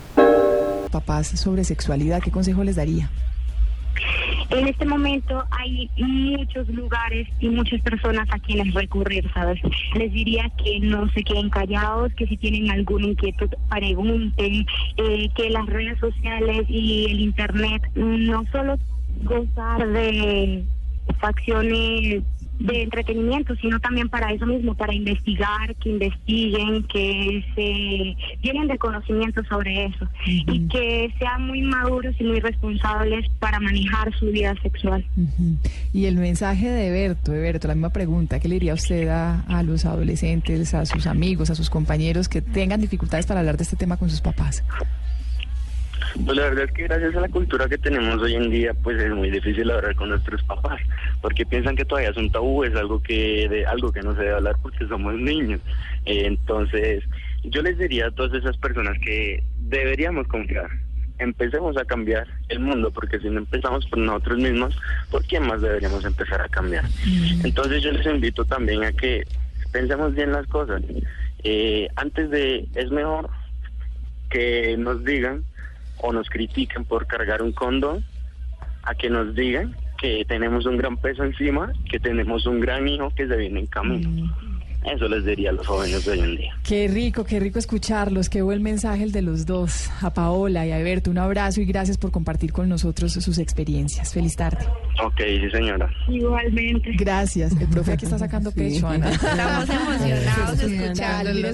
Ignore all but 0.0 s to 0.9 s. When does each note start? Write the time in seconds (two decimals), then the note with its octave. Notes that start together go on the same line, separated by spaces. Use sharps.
0.17 D4 G4 A#4 D5 F5